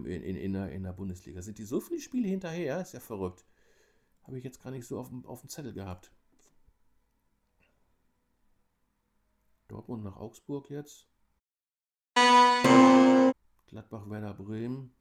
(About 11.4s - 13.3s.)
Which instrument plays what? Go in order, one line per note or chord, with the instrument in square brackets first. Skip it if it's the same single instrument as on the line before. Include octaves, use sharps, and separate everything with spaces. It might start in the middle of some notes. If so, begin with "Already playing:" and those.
[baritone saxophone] B3
[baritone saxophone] A#2 [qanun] C4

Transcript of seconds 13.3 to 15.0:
Gladbach, Werder Bremen.